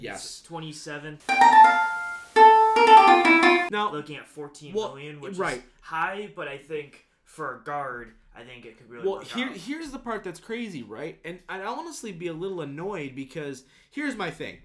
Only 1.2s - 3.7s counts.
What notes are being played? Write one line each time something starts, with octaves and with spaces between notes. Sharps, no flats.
G5
A#5
A5
F5
A4
A#4
A4
G4
F4
E4
F4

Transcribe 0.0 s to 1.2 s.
yes. He's 27.